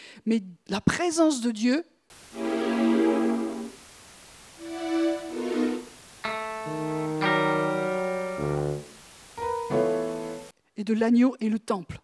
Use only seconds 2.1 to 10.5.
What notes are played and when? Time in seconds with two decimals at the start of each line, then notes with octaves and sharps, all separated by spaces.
2.31 A#3 C#4 E4 G4 G#4
4.55 E4 D5 F#5
5.25 B3 D#4 F4 F#4 A4 A#4
6.25 A3
6.66 D#3
7.22 F#3 G3 G4 A#4
8.38 D2
9.37 A#4 B4
9.70 E3 A3 B3 F4 A4 C#5